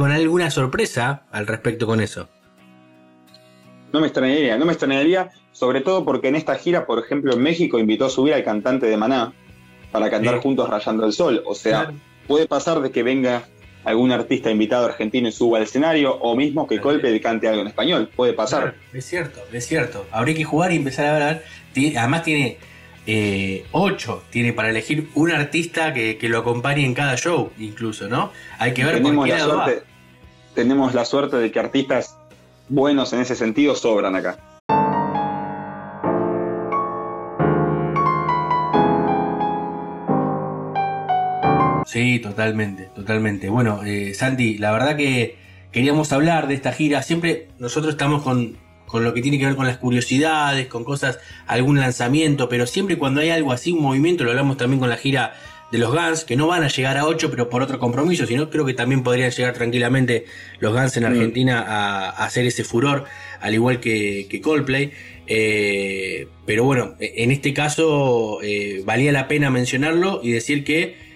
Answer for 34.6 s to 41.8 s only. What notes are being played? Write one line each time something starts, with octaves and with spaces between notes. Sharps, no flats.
G#1 G2 D3 A5
A#5
G#5
A#1 A2 F3 A3
C#6
D#2 D3 F3 G#3
C#6
C6
B5
B5
F2 C#3 E3 G#3 B3 G#5
G5
G#5
G#1 G#2 D#3 G3 C4
G5
F#5
F1 D#2 D3 F#3 G5
C6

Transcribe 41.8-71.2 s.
Sí, totalmente, totalmente. Bueno, eh, Santi, la verdad que queríamos hablar de esta gira. Siempre nosotros estamos con, con lo que tiene que ver con las curiosidades, con cosas, algún lanzamiento, pero siempre cuando hay algo así, un movimiento, lo hablamos también con la gira de los Guns, que no van a llegar a 8, pero por otro compromiso, sino creo que también podrían llegar tranquilamente los Guns en Argentina a, a hacer ese furor, al igual que, que Coldplay. Eh, pero bueno, en este caso eh, valía la pena mencionarlo y decir que